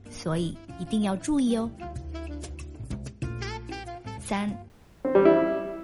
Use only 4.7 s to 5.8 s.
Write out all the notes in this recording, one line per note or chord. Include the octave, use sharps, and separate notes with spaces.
C4
G3
E4